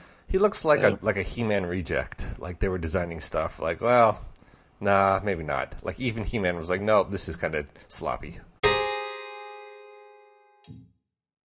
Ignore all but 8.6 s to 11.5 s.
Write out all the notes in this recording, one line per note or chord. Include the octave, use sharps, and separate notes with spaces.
G4 G#4 C5 G#5 A#5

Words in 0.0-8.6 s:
he looks like Yeah. a, like a He-Man reject. Like they were designing stuff. Like, well, nah, maybe not. Like even He-Man was like, no, this is kind of sloppy.